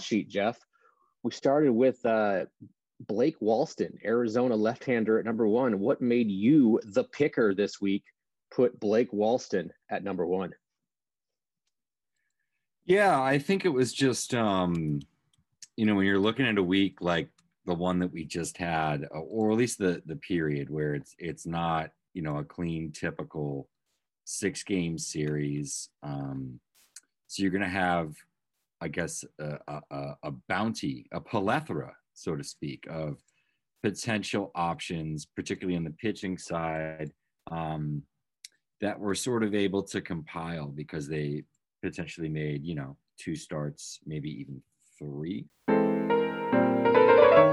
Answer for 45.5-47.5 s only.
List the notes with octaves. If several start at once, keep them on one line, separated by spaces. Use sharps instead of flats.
E3 G#3 C4 A4
A#4
A#2 G3 C4
A#4
A4 B4
A#4 C5
D5
B4 C#5
E5
D#3 C#5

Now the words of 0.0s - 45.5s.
sheet, Jeff. We started with uh, Blake Walston, Arizona left-hander at number one. What made you the picker this week? Put Blake Walston at number one. Yeah, I think it was just, um, you know, when you're looking at a week like the one that we just had, or at least the the period where it's it's not, you know, a clean typical six game series. Um, so you're going to have, I guess, a, a, a bounty, a plethora so to speak, of potential options, particularly on the pitching side, um, that were sort of able to compile because they potentially made, you know, two starts, maybe even three.